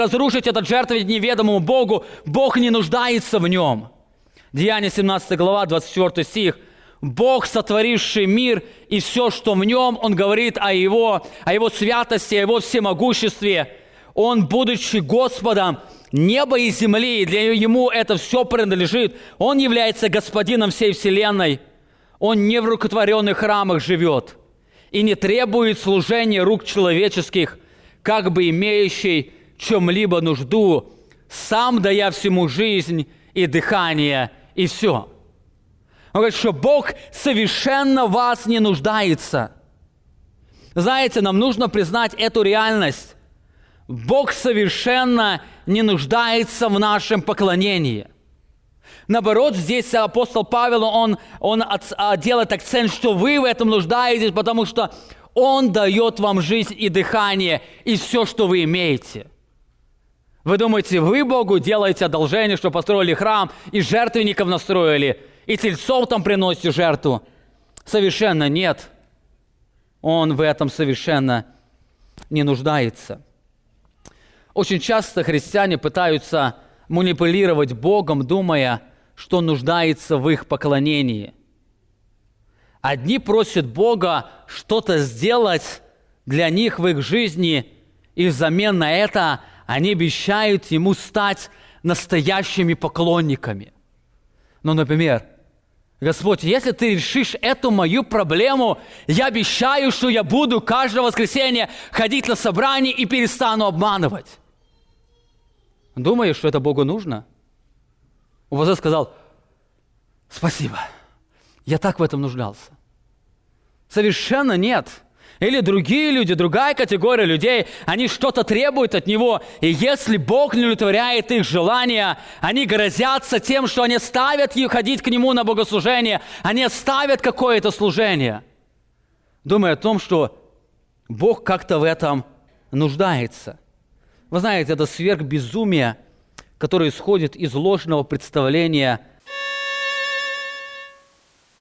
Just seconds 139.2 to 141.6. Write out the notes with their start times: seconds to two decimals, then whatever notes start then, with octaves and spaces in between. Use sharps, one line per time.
139.30 C#5 A6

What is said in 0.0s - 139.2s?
разрушить этот жертвовать неведомому Богу. Бог не нуждается в нем. Деяние 17 глава, 24 стих. Бог, сотворивший мир и все, что в нем, Он говорит о Его, о Его святости, о Его всемогуществе. Он, будучи Господом неба и земли, для Ему это все принадлежит. Он является Господином всей вселенной. Он не в рукотворенных храмах живет и не требует служения рук человеческих, как бы имеющий чем-либо нужду, сам дая всему жизнь и дыхание– и все. Он говорит, что Бог совершенно вас не нуждается. Знаете, нам нужно признать эту реальность. Бог совершенно не нуждается в нашем поклонении. Наоборот, здесь апостол Павел, он, он от, а, делает акцент, что вы в этом нуждаетесь, потому что Он дает вам жизнь и дыхание, и все, что вы имеете– вы думаете, вы Богу делаете одолжение, что построили храм, и жертвенников настроили, и тельцов там приносите жертву? Совершенно нет. Он в этом совершенно не нуждается. Очень часто христиане пытаются манипулировать Богом, думая, что нуждается в их поклонении. Одни просят Бога что-то сделать для них в их жизни, и взамен на это– они обещают ему стать настоящими поклонниками. Ну, например, Господь, если ты решишь эту мою проблему, я обещаю, что я буду каждое воскресенье ходить на собрание и перестану обманывать. Думаешь, что это Богу нужно? Увозе сказал, спасибо, я так в этом нуждался. Совершенно нет– или другие люди, другая категория людей, они что-то требуют от него. И если Бог не удовлетворяет их желания, они грозятся тем, что они ставят их ходить к Нему на богослужение, они ставят какое-то служение, думая о том, что Бог как-то в этом нуждается. Вы знаете, это сверхбезумие, которое исходит из ложного представления